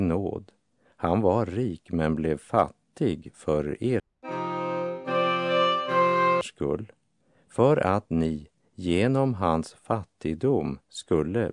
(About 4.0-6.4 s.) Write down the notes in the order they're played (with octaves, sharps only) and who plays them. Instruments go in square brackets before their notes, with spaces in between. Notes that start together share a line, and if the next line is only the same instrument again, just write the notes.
[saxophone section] C3 F3 C4 [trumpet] D#4
[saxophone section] C3 F3 C4 [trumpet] D5
[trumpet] D5
[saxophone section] C3 F3 C4 [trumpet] C5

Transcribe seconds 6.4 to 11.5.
skull, för att ni genom hans fattigdom skulle